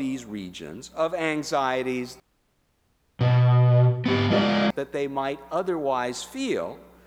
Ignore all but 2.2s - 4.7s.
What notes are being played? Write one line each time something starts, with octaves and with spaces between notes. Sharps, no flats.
B2
B3 G4
G#3 F4 D5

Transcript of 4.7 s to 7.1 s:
that they might otherwise feel,